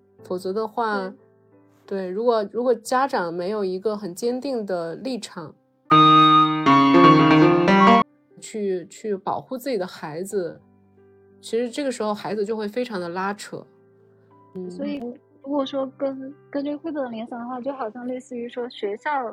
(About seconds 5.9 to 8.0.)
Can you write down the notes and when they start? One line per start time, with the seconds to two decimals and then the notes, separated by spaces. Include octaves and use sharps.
5.91 D#3 D#6
6.66 C#3 C#6
6.94 F3
7.04 D#3
7.19 C#3
7.31 D#3
7.42 F3
7.68 G3
7.80 C#6
7.87 A#3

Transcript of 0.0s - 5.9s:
否则的话，对，如果如果家长没有一个很坚定的立场。